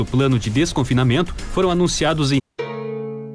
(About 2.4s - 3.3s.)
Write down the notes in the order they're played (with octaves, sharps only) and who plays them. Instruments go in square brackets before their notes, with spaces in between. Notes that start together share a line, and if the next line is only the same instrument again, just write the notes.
[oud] C#3 A3 A#4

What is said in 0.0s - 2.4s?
plano de desconfinamento foram anunciados em